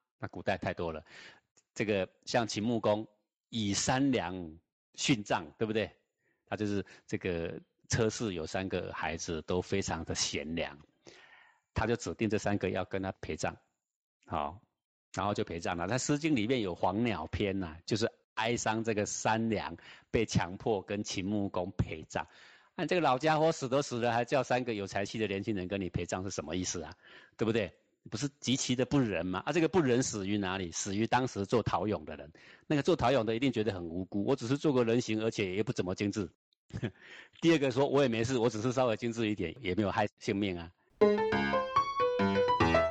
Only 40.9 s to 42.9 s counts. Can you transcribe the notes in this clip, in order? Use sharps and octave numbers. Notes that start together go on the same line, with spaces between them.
G#3
A4
C#2
C5
C#6
B4
G2
B4
B5
E2
E5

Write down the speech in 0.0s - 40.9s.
那古代太多了。这个像秦穆公以三良殉葬，对不对？他就是这个车氏有三个孩子都非常的贤良，他就指定这三个要跟他陪葬。好。然后就陪葬了。在《诗经》里面有《黄鸟篇》呐，就是哀伤这个三娘被强迫跟秦穆公陪葬。那这个老家伙死都死了，还叫三个有才气的年轻人跟你陪葬，是什么意思啊？对不对？不是极其的不仁吗？啊，这个不仁死于哪里？死于当时做陶俑的人。那个做陶俑的一定觉得很无辜，我只是做个人形，而且也不怎么精致。第二个说，我也没事，我只是稍微精致一点，也没有害性命啊。